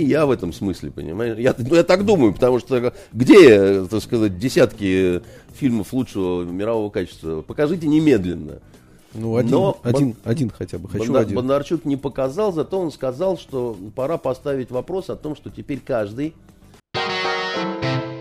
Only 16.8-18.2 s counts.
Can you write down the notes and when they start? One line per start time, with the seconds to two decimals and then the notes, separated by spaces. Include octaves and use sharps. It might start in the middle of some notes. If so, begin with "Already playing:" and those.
16.95 G#3 F#4 A#4 D#5 G5
17.10 F#3
17.25 F#4 A#4 D#5 G5
17.54 E4 A4 C5 E5
17.83 C3 E4 A4 C5 E5